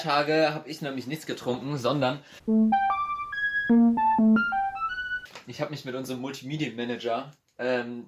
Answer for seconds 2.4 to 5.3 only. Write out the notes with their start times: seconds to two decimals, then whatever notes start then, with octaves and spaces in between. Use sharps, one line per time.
2.47 A3
2.72 G5
2.90 D6
3.32 G#6
3.70 A#3
3.97 A5
4.19 A3
4.36 F6
4.52 G5
4.75 E6
4.89 F#6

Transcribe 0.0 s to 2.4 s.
Tage habe ich nämlich nichts getrunken, sondern